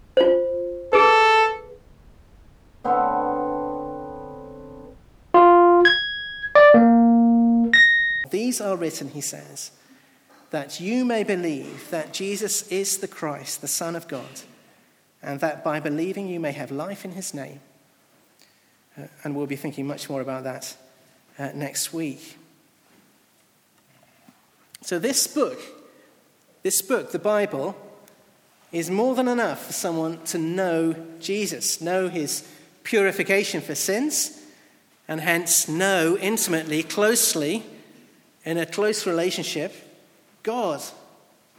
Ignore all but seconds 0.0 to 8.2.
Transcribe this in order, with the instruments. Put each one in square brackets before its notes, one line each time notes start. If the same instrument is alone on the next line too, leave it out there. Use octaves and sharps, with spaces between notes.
[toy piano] F4 C5
[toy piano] G#4 B4 [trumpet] A4
[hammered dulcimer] D3 B3 C4 C#5
[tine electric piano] F4
G#6
D5
A#3
A#6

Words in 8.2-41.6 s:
These are written, he says, that you may believe that Jesus is the Christ, the Son of God, and that by believing you may have life in his name. Uh, and we'll be thinking much more about that uh, next week. So, this book, this book, the Bible, is more than enough for someone to know Jesus, know his purification for sins, and hence know intimately, closely, in a close relationship, God.